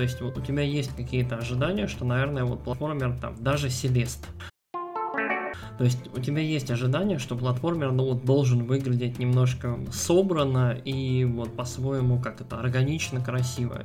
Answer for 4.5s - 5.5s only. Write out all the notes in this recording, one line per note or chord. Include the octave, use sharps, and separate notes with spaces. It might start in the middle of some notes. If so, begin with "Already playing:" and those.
F4
A4
A3 C#4
F#4 D5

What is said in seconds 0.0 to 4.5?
есть вот у тебя есть какие-то ожидания, что, наверное, вот платформер там, даже Селест,